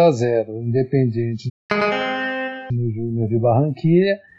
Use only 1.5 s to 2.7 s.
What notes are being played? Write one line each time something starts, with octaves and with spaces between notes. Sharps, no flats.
G#3
G#3
C4